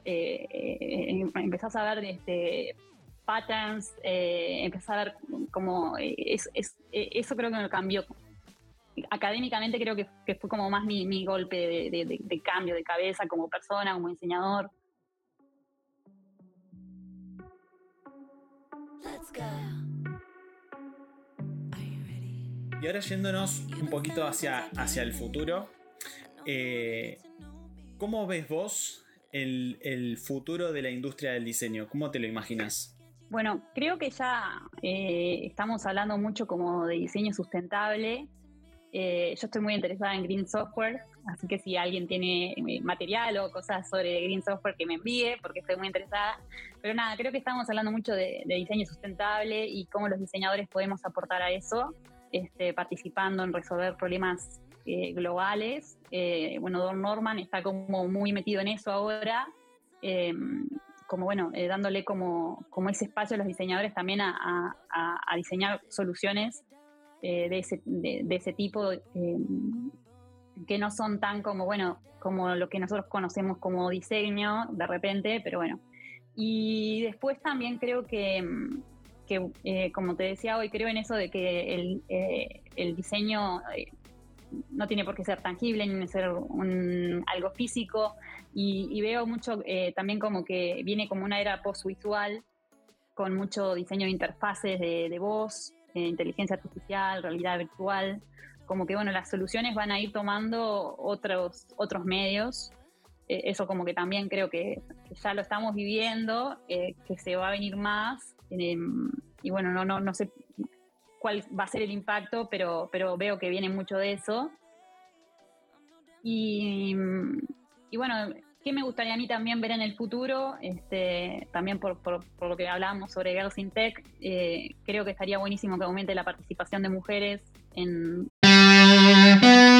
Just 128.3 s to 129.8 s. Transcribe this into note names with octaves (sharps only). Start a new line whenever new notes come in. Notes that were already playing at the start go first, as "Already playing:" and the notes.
G3
B3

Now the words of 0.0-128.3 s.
eh, eh, empecé a saber este, patterns, eh, empecé a ver como, es, es, eso creo que me cambió. Académicamente creo que, fue como más mi, golpe de, de cambio de cabeza como persona, como diseñador. Y ahora yéndonos un poquito hacia, hacia el futuro, eh, ¿cómo ves vos el, futuro de la industria del diseño? ¿Cómo te lo imaginas? Bueno, creo que ya eh, estamos hablando mucho como de diseño sustentable eh, yo estoy muy interesada en Green Software, así que si alguien tiene eh, material o cosas sobre Green Software que me envíe, porque estoy muy interesada. Pero nada, creo que estamos hablando mucho de, diseño sustentable y cómo los diseñadores podemos aportar a eso, este, participando en resolver problemas eh, globales. bueno, Don Norman está como muy metido en eso ahora. Em, como bueno, dándole como, como ese espacio a los diseñadores también a, a diseñar soluciones eh, de, ese, tipo eh, que no son tan como, bueno, como lo que nosotros conocemos como diseño de repente, pero bueno. Y después también creo que, que eh, como te decía hoy, creo en eso de que el, el diseño no tiene por qué ser tangible ni ser un, algo físico y, veo mucho también como que viene como una era post-visual con mucho diseño de interfaces de, voz, eh, inteligencia artificial, realidad virtual, como que bueno, las soluciones van a ir tomando otros, otros medios eh, eso como que también creo que, ya lo estamos viviendo, eh, que se va a venir más. Em, y bueno, no, no, no sé cuál va a ser el impacto, pero, pero veo que viene mucho de eso. Y, y bueno, ¿qué me gustaría a mí también ver en el futuro? Este, también por, lo que hablábamos sobre Girls in Tech, eh, creo que estaría buenísimo que aumente la participación de mujeres en,